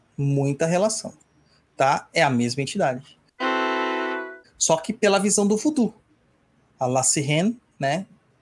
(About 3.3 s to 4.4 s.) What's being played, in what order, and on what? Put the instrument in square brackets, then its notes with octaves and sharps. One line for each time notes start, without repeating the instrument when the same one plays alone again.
[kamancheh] C4 A4 [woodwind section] E4 F#4 B4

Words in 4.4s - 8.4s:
Só que pela visão do voodoo. A La Sirene, né?